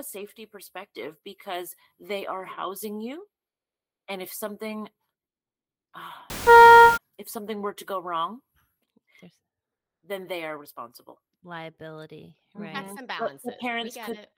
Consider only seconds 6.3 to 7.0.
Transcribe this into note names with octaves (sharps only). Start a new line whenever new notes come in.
A#4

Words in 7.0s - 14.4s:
if something were to go wrong There's then they are responsible liability, right? Checks and But balances. the parents could it.